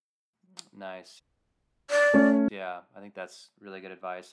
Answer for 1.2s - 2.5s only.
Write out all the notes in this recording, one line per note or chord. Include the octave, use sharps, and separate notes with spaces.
D5
A3 C#4